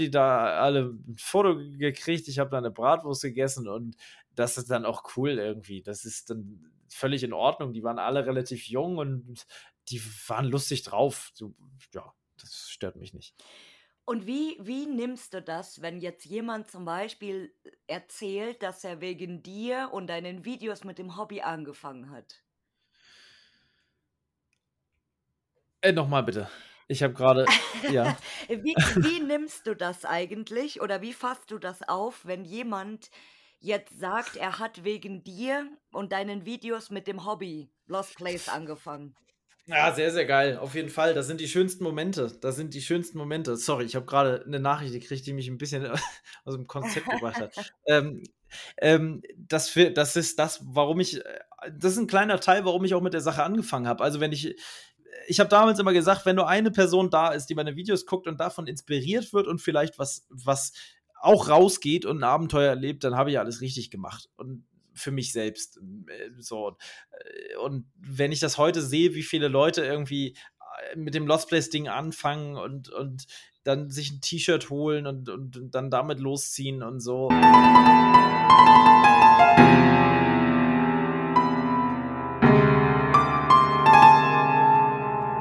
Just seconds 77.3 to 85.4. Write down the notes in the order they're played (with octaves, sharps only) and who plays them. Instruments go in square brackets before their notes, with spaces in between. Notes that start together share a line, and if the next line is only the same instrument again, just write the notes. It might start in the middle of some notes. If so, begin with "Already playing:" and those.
Already playing: [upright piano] E2 B2 B3 A5
A5
B5
A5
B5
A5
B5
C6
B5
A5
B5
A5
G#5
A5
F5
E2 C3 F3 G#5
B5
D2 C3 G#3
D6
C6
A5
G#5
A5